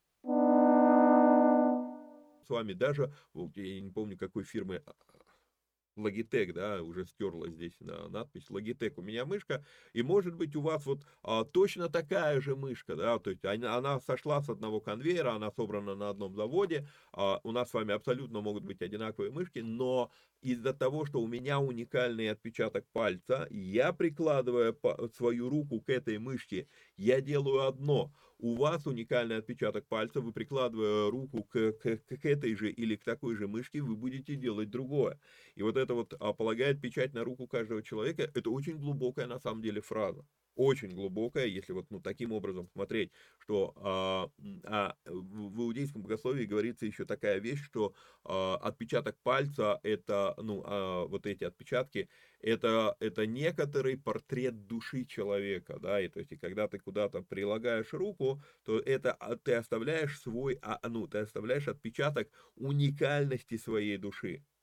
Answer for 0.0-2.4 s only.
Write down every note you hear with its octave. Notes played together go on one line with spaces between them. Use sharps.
B3 D4 D#4